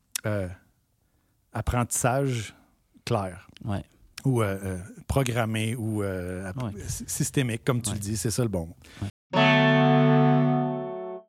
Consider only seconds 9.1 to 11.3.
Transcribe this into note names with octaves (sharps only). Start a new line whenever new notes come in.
D3 F#3 A3 B3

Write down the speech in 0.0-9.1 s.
euh, apprentissage clair. Ouais. ou euh, euh, programmé ou systémique, comme tu le dis, c'est ça le bon.